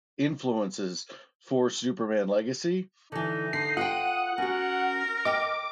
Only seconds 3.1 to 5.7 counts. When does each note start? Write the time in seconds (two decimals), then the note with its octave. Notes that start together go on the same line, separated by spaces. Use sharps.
3.12 D3 E3 D#4
3.53 D3 C7
3.77 F4 D5 F#5 G5 D#6
4.38 C#4 F#4 A#4
5.25 D#5 G5 D6